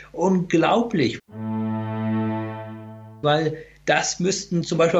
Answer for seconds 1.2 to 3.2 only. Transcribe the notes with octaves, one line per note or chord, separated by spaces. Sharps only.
A2 A3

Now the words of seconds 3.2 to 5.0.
weil das müssten zum Beispiel